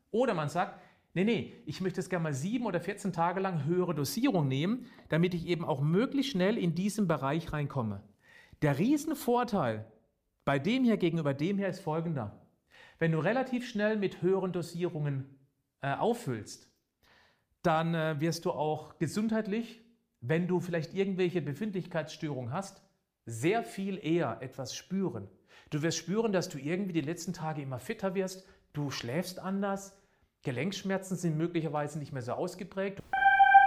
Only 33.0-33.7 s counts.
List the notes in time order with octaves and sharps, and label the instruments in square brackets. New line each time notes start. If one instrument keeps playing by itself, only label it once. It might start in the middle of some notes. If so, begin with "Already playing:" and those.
[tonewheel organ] G5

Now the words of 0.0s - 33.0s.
Oder man sagt, nee, nee, ich möchte es gerne mal sieben oder 14 Tage lang höhere Dosierung nehmen, damit ich eben auch möglichst schnell in diesen Bereich reinkomme. Der Riesenvorteil bei dem hier gegenüber dem hier ist folgender. Wenn du relativ schnell mit höheren Dosierungen äh, auffüllst, dann äh, wirst du auch gesundheitlich, wenn du vielleicht irgendwelche Befindlichkeitsstörungen hast, sehr viel eher etwas spüren. Du wirst spüren, dass du irgendwie die letzten Tage immer fitter wirst, du schläfst anders, Gelenkschmerzen sind möglicherweise nicht mehr so ausgeprägt.